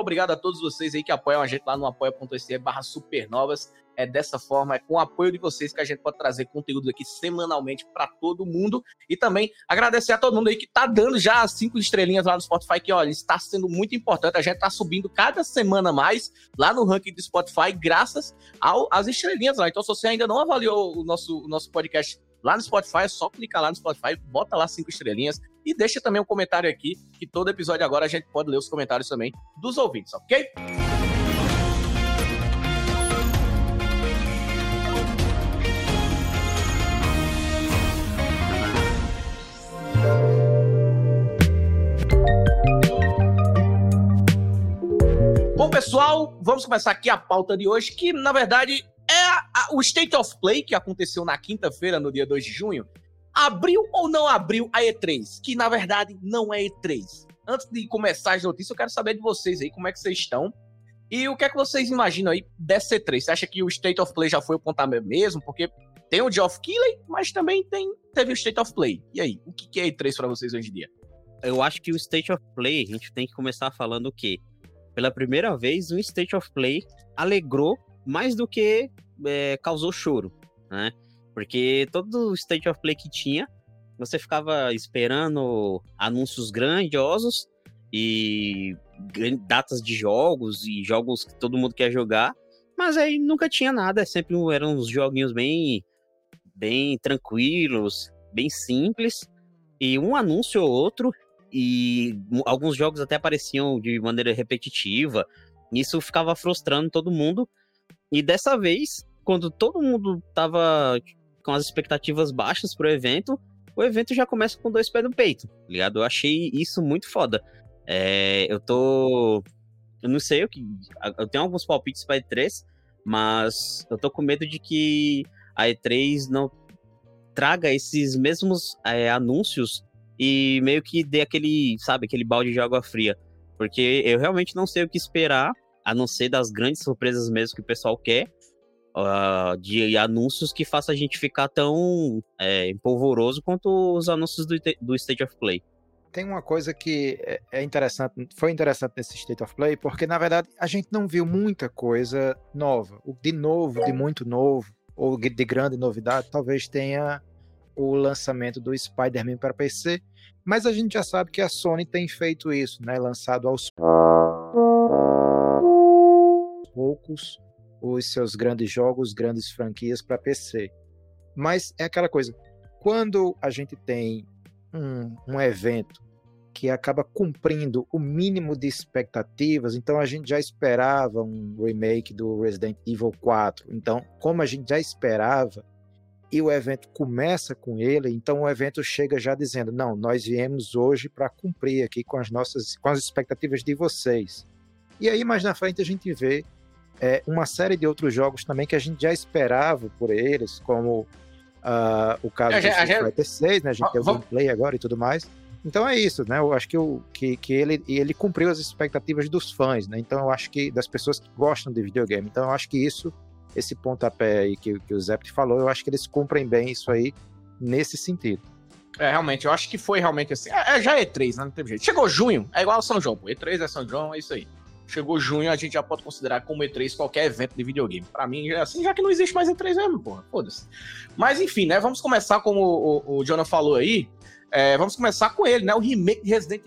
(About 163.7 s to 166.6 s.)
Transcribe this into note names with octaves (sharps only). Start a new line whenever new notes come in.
E2
A#3
C#2
F4